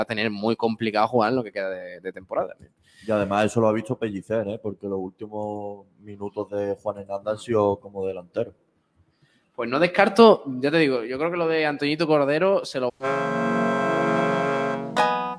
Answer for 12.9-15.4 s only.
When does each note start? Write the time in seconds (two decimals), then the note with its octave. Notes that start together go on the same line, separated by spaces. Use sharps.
13.03 C#3 E3 F#3 A#3 C5 E5
14.97 B3 D#5 G#5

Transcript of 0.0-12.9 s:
va a tener muy complicado jugar en lo que queda de, de temporada. Y además eso lo ha visto Pellicer, ¿eh? porque los últimos minutos de Juan Hernández han sido como delantero. Pues no descarto, ya te digo, yo creo que lo de Antoñito Cordero se lo